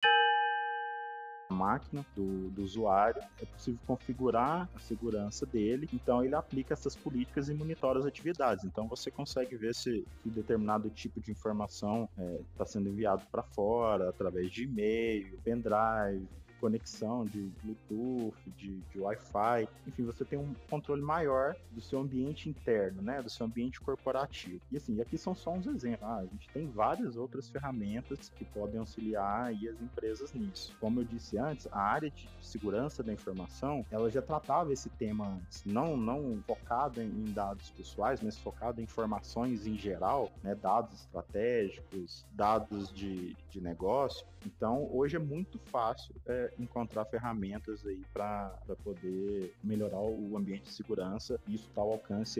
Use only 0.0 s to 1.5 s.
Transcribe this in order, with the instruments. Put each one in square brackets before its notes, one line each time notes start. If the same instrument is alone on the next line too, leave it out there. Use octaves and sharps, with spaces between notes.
[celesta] A#4 G#5 G6 A6 D#7 F#7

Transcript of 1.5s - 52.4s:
máquina do, do usuário. É possível configurar a segurança dele, então ele aplica essas políticas e monitora as atividades. Então você consegue ver se, se determinado tipo de informação está é, tá sendo enviado para fora através de e-mail, pendrive, conexão de Bluetooth, de, de Wi-Fi, enfim, você tem um controle maior do seu ambiente interno, né, do seu ambiente corporativo. E assim, aqui são só uns exemplos. Ah, a gente tem várias outras ferramentas que podem auxiliar aí as empresas nisso. Como eu disse antes, a área de segurança da informação, ela já tratava esse tema antes, não não focado em dados pessoais, mas focado em informações em geral, né, dados estratégicos, dados de, de negócio. Então, hoje é muito fácil é, encontrar ferramentas aí para poder melhorar o ambiente de segurança. E isso está ao alcance